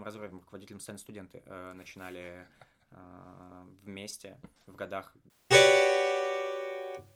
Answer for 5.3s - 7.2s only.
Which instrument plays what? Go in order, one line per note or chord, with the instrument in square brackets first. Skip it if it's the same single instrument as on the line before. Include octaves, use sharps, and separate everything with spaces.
[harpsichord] F#4 G4 B4 C#5 D5